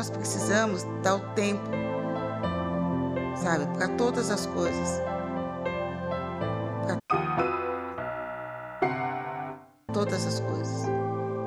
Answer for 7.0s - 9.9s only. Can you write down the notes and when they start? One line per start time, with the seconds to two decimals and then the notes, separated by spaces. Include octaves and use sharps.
7.10 D#2 F3 G4 F#5 D#6 D#7
7.37 F2 F4 F#4 B4 E6 D#7
7.98 B1
8.82 G1 C3 F#5 C7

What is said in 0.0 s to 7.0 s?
nós precisamos dar o tempo, sabe, para todas as coisas, para